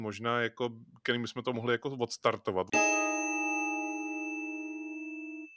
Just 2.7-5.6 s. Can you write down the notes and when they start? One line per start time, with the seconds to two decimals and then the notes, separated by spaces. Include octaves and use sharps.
2.73 D#4 E4 G#4 D#5 G#5 E7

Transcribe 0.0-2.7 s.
možná jako, kterým jsme to mohli jako odstartovat,